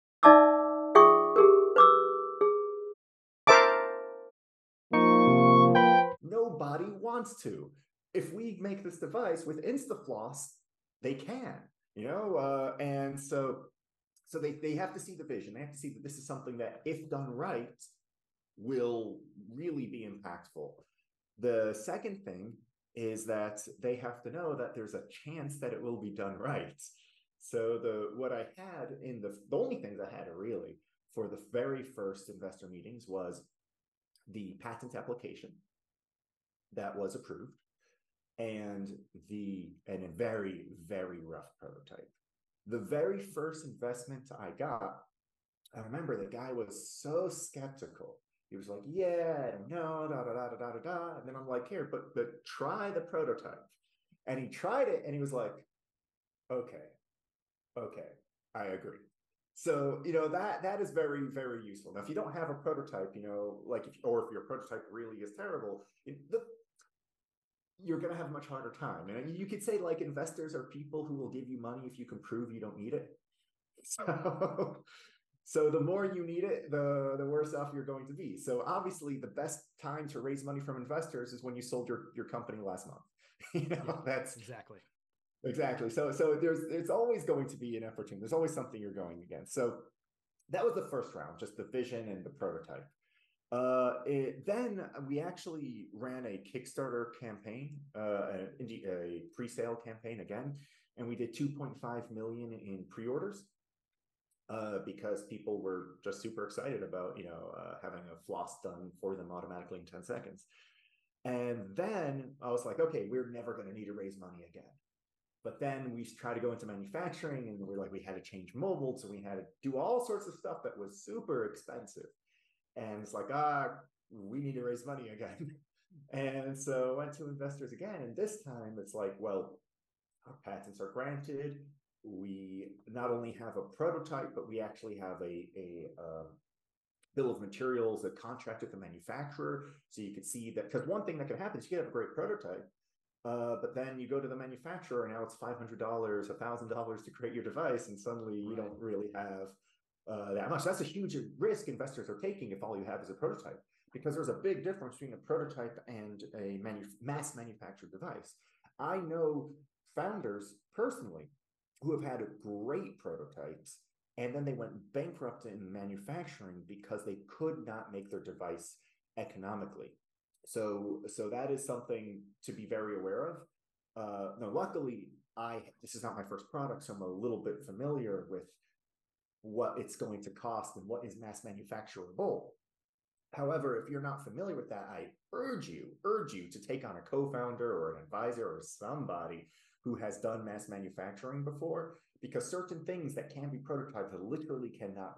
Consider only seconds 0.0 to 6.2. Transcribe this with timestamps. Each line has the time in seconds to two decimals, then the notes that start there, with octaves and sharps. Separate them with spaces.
0.23 D#4 D5 E5 A5 D6 E6
0.95 F4 G#4 E5 G5 C#6 D#6
1.36 G4 G#4 A#4
1.76 B4 D6 E6
2.41 G#4
3.47 A#4 C5 E5 A5 D6
4.93 F3 A#3 D#4 C#6
5.27 C3
5.75 B4 C5 G5 B5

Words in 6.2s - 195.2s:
Nobody wants to. If we make this device with InstaFloss, they can, you know? Uh, and so so they, they have to see the vision. They have to see that this is something that, if done right, will really be impactful. The second thing is that they have to know that there's a chance that it will be done right. So the what I had in the the only things I had really for the very first investor meetings was the patent application that was approved and the and a very very rough prototype. The very first investment I got, I remember the guy was so skeptical. He was like, "Yeah, no, da da da da da da," and then I'm like, "Here, but but try the prototype." And he tried it, and he was like, "Okay, okay, I agree. So you know that that is very very useful. Now, if you don't have a prototype, you know, like if or if your prototype really is terrible, the, you're going to have a much harder time. And you could say like investors are people who will give you money if you can prove you don't need it. So, so the more you need it, the the worse off you're going to be. So obviously, the best time to raise money from investors is when you sold your your company last month. you know, yeah, that's exactly Exactly. So so there's it's always going to be an opportunity. There's always something you're going against. So that was the first round, just the vision and the prototype. Uh, it, then we actually ran a Kickstarter campaign, uh, a, a pre-sale campaign again, and we did 2.5 million in pre-orders uh, because people were just super excited about you know uh, having a floss done for them automatically in 10 seconds. And then I was like, okay, we're never going to need to raise money again. But then we tried to go into manufacturing and we're like, we had to change molds and we had to do all sorts of stuff that was super expensive. And it's like, ah, we need to raise money again. and so I went to investors again. And this time it's like, well, our patents are granted. We not only have a prototype, but we actually have a, a uh, bill of materials, a contract with the manufacturer. So you could see that because one thing that could happen is you could have a great prototype, uh, but then you go to the manufacturer and now it's five hundred dollars, thousand dollars to create your device, and suddenly right. you don't really have uh, that much. That's a huge risk investors are taking if all you have is a prototype, because there's a big difference between a prototype and a manu- mass manufactured device. I know founders personally who have had great prototypes and then they went bankrupt in manufacturing because they could not make their device economically. So, so that is something to be very aware of. Uh, now, luckily, I this is not my first product, so I'm a little bit familiar with what it's going to cost and what is mass manufacturable. However, if you're not familiar with that, I urge you, urge you to take on a co-founder or an advisor or somebody who has done mass manufacturing before, because certain things that can be prototyped literally cannot